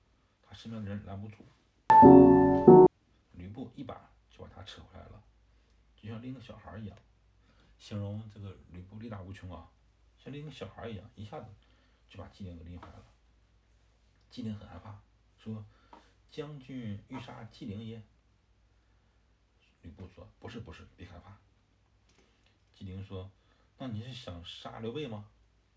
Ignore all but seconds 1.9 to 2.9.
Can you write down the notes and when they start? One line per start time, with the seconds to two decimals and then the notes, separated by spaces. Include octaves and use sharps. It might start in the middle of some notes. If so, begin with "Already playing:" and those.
Already playing: A5
2.02 E2 C#3 F#3
2.67 D#3 F#3